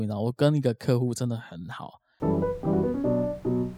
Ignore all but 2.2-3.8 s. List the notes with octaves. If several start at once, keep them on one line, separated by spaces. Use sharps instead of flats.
F#2 E3 G3 A4
B4
F#2 E3 G3 G4
F#4
B3
C#4
B2 F#3 D4
B2 F#3